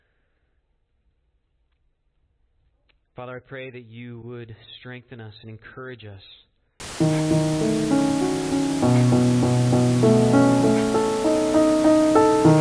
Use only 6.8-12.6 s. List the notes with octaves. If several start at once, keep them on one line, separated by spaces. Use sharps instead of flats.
D#3
D#3
A3
C#4
F#4
C#4
B2
B2
B2
B2
A3
C#4
A3
A4
D#4
D#4
D#4
A4
D#3